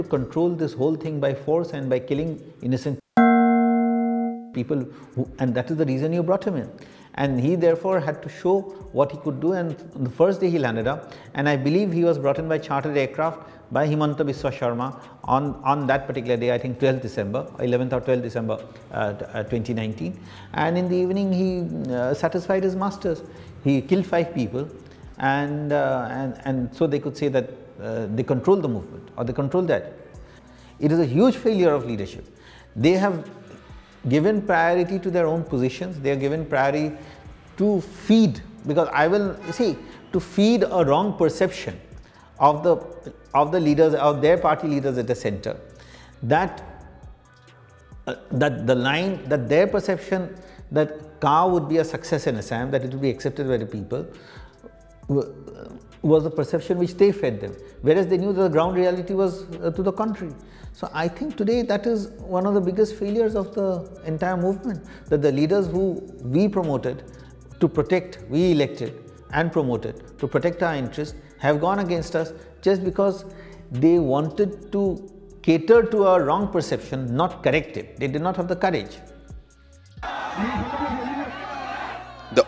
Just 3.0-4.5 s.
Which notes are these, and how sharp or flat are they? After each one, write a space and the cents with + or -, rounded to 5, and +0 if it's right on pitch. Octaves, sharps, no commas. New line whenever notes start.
A#3 +0 F#5 +0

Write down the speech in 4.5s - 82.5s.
people who, and that is the reason you brought him in. And he therefore had to show what he could do. And the first day he landed up and I believe he was brought in by chartered aircraft by Himanta Biswa Sarma on, on that particular day I think 12th December 11th or 12th December uh, uh, 2019 and in the evening he uh, satisfied his masters. He killed five people and, uh, and, and so they could say that uh, they control the movement or they control that. It is a huge failure of leadership. They have given priority to their own positions, they are given priority to feed because I will see to feed a wrong perception of the of the leaders of their party leaders at the center that uh, that the line that their perception that Ka would be a success in Assam that it would be accepted by the people was the perception which they fed them whereas they knew the ground reality was uh, to the contrary so i think today that is one of the biggest failures of the entire movement that the leaders who we promoted to protect we elected and promoted to protect our interests have gone against us just because they wanted to cater to our wrong perception, not correct it. They did not have the courage. The